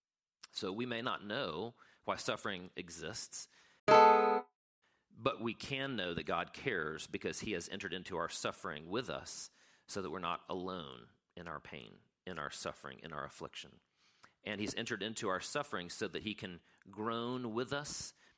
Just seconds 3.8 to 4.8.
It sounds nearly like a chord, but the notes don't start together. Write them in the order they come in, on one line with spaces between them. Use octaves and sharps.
G#3 A4 B3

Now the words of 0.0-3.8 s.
So we may not know why suffering exists,